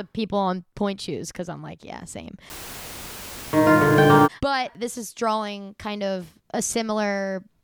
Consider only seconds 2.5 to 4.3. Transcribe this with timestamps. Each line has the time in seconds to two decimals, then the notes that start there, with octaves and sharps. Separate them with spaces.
3.53 D#3
3.67 F4
3.81 D3
3.98 G5
4.10 A#3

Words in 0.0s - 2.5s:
people on point shoes because I'm like, yeah, same.